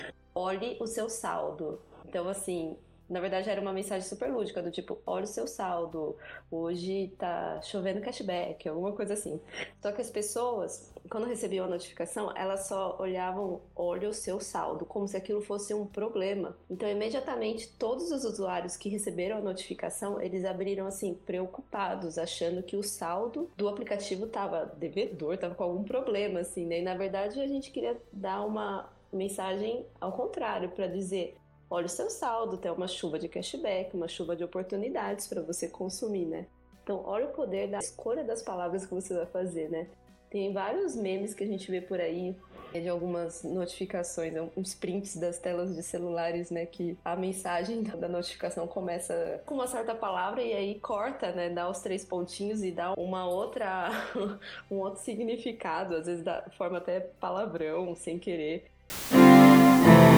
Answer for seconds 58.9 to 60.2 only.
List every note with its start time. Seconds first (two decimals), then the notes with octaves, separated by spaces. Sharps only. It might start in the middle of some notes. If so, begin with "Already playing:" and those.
59.11 D3 G3 C4 F4
59.82 F2 C3 E3 A3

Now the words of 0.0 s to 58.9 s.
olhe o seu saldo. Então, assim, Na verdade, era uma mensagem super lúdica, do tipo, olha o seu saldo, hoje tá chovendo cashback, alguma coisa assim. Só que as pessoas, quando recebiam a notificação, elas só olhavam, olha o seu saldo, como se aquilo fosse um problema. Então, imediatamente, todos os usuários que receberam a notificação, eles abriram assim, preocupados, achando que o saldo do aplicativo tava devedor, tava com algum problema, assim, né? E na verdade, a gente queria dar uma mensagem ao contrário, para dizer: olha o seu saldo, tem uma chuva de cashback, uma chuva de oportunidades para você consumir, né? Então, olha o poder da escolha das palavras que você vai fazer, né? Tem vários memes que a gente vê por aí, é de algumas notificações, uns prints das telas de celulares, né? Que a mensagem da notificação começa com uma certa palavra e aí corta, né? Dá os três pontinhos e dá uma outra, um outro significado, às vezes da forma até palavrão, sem querer.